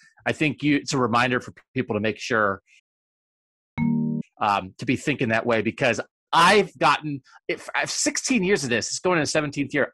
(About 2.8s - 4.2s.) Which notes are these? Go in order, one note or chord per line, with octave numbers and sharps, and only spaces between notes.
D#3 G3 A#3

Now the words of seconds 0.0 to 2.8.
I think you it's a reminder for people to make sure